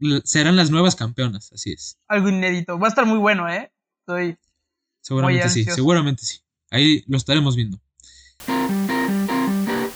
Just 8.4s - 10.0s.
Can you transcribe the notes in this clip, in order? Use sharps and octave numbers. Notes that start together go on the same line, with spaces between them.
C4 F4 A#4
G3
C4 F4 A#4
G3
C4 F4 A#4
G3
A#3 D4 G4 B4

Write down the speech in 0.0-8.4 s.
serán las nuevas campeonas, así es. Algo inédito. Va a estar muy bueno, ¿eh? Estoy. Seguramente sí, seguramente sí. Ahí lo estaremos viendo.